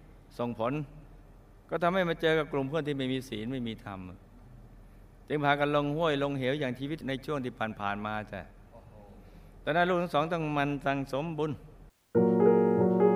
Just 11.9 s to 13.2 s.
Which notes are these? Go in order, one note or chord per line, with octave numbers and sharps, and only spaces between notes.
A#2 F#3 A#4
G#4
A#4
A#2 F#3
G#4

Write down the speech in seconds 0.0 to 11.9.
ส่งผลก็ทำให้มาเจอกับกลุ่มเพื่อนที่ไม่มีศีลไม่มีธรรมจึงพากันลงห้วยลงเหวอย่างชีวิตในช่วงที่ผ่านๆมาจ้ะตอนนั้นลูกทั้งสองต้องมันสั่งสมบุญ